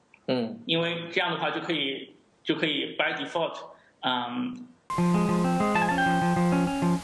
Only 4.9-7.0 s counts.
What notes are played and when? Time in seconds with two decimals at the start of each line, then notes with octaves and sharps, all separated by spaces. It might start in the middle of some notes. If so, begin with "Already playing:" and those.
Already playing: C6
4.98 F3
5.14 G#3
5.29 F3
5.44 C4
5.60 G#3
5.75 F3 A5
5.82 G#5
5.89 C#4 A5
5.98 G5
6.06 F3
6.22 F3
6.36 F3
6.52 C#4
6.67 C#4
6.82 F3